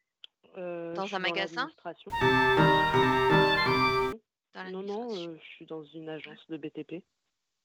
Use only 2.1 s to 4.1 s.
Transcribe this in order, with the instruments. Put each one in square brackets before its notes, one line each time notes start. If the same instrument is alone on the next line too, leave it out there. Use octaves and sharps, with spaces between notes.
[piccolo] A#5
[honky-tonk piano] C3 [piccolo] A5
[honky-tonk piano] D#3 G3 [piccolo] A#5
[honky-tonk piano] C3 [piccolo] A#5
[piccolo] A5
A#5
[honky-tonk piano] D#3 G3 [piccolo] A5
[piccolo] C6
[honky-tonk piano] C3 [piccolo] D6